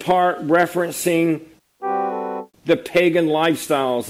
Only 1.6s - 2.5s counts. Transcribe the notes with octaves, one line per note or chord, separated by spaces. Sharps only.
G3 C4 F#4 G4 B4
A4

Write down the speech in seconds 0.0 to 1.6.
part, referencing